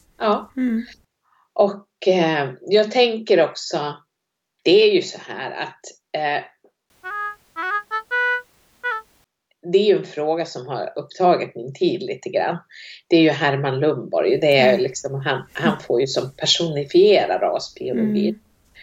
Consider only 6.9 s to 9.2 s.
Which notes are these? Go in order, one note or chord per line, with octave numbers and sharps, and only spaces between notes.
F#4
G#4
E4
F#4
G#4
A4
B4
B4
A4